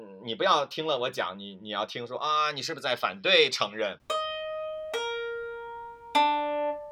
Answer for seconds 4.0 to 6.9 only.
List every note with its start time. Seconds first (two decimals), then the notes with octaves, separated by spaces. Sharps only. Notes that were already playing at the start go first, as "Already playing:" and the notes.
4.10 D#5
4.94 A#4
6.15 D4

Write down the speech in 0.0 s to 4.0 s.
你不要听了我讲，你你要听说啊，你是不是在反对承认？